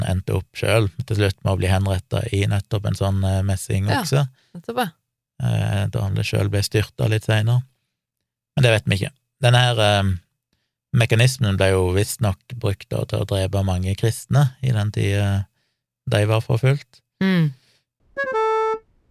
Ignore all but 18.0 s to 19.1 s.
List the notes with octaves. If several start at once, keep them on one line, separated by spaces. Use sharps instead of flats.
C#5
C5
A4